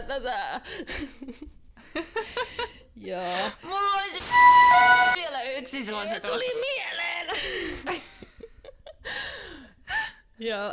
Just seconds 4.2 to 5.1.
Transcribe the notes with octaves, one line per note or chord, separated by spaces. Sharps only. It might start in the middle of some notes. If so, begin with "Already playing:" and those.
B5
F#5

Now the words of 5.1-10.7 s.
vielä yksi suositus. Tuli mieleen! Joo,